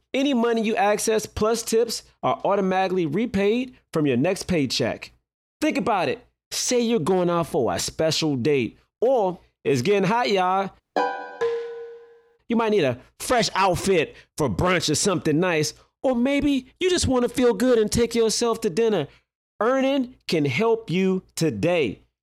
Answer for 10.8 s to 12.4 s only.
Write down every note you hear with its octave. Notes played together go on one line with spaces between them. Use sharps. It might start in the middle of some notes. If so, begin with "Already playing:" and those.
B4 G5 G#5
A#4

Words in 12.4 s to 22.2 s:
You might need a fresh outfit for brunch or something nice, or maybe you just want to feel good and take yourself to dinner. Earnin can help you today.